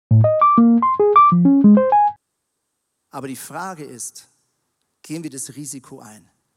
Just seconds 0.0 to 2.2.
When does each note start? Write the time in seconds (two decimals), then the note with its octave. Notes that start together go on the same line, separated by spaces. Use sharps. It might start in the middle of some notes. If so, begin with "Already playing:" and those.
0.11 A2
0.24 D#5
0.41 D6
0.58 A#3
0.82 C6
1.00 G#4
1.16 D6
1.32 F3
1.45 C#4
1.64 G#3
1.77 C5
1.92 G#5